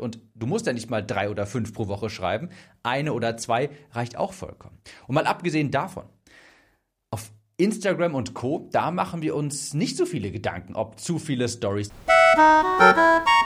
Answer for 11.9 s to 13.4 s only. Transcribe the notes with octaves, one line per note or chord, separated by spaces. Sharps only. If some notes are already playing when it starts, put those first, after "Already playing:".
E5 F#5
D#4
F#4
F#3 A4 A#4 G5
E4
A#5 C#6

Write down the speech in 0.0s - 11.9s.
Und du musst ja nicht mal drei oder fünf pro Woche schreiben, eine oder zwei reicht auch vollkommen. Und mal abgesehen davon, Instagram und Co., da machen wir uns nicht so viele Gedanken, ob zu viele Stories,